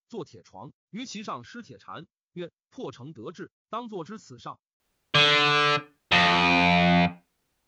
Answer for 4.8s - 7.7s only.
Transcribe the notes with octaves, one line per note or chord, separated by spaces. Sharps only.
D3
F2